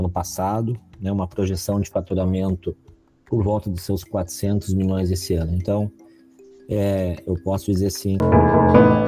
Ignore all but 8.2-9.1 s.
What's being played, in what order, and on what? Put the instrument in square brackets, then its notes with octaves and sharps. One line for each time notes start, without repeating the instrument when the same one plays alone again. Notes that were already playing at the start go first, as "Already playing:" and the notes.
Already playing: [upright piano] F1
E2
F1
A1 B3